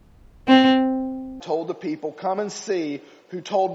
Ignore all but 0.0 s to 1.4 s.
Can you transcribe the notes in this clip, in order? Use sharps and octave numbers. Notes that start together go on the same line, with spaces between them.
C4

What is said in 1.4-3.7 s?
told the people, come and see who told